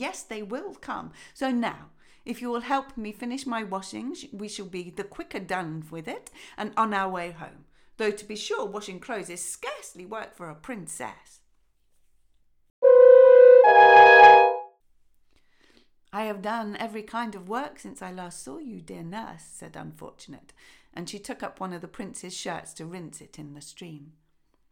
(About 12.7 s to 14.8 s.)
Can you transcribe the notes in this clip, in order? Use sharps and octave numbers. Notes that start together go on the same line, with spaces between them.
B4 C5
G4 A#4 B4 D#5 F5 G#5